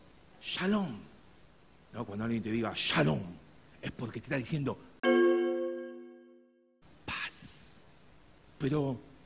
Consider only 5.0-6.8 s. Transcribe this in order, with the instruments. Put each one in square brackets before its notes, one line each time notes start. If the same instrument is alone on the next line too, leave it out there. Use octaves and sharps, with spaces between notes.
[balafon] B3 F4 A4 C5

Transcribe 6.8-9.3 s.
paz. Pero